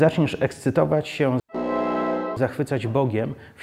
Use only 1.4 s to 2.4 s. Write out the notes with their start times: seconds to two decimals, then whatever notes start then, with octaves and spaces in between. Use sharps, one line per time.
1.54 B1 G#3 C5 E5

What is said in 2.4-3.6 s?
zachwycać Bogiem w